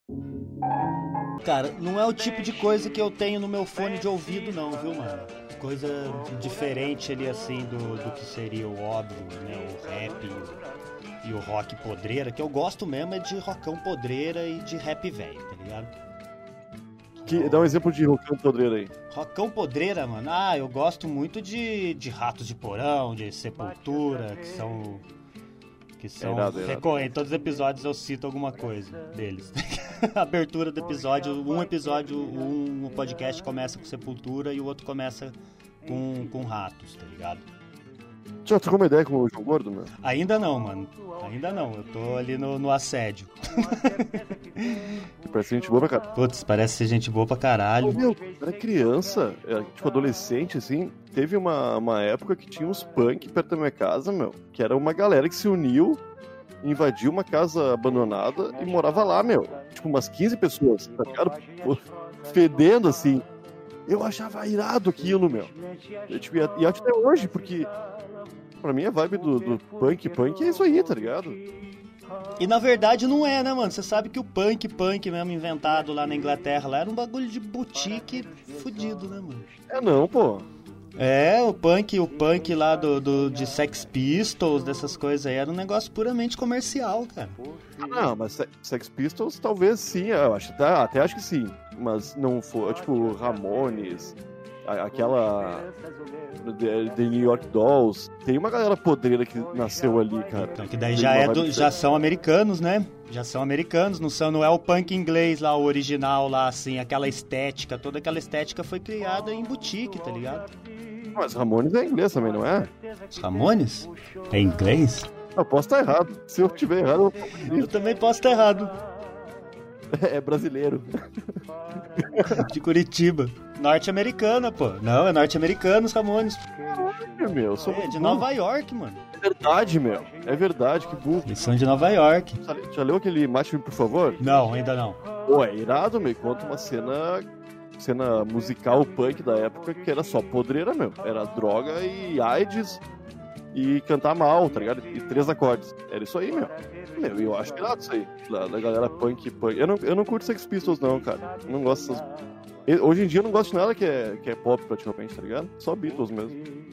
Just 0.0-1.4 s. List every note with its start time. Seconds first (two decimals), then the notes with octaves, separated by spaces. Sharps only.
0.09 C#2
0.32 C#2
0.56 C#3
0.62 G5
0.70 G#5
0.79 E3 G5 A#5
1.02 C#3
1.14 G#5 C6